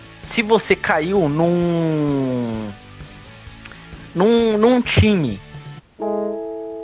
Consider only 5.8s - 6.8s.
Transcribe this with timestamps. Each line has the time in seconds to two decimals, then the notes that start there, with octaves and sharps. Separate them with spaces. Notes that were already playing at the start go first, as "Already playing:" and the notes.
6.00 G#3 E4 A4 E5 G#5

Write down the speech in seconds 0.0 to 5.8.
Se você caiu num. num, num time